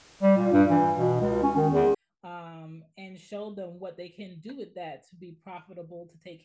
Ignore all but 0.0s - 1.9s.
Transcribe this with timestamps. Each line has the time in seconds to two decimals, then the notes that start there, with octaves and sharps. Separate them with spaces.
0.22 G3
0.38 A#2
0.52 G2
0.70 E3
0.97 B2
1.21 C#2
1.43 C#4
1.56 D#3
1.72 E2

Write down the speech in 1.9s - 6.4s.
um, and showed them what they can do with that to be profitable to take